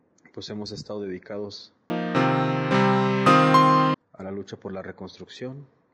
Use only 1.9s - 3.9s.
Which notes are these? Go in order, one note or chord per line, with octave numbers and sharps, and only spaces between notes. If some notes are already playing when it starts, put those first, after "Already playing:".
Already playing: F3 A#3 D#4
C3 D#3 C4 F4
C3 G3 C4
D#3 C4 F4 D#6
C6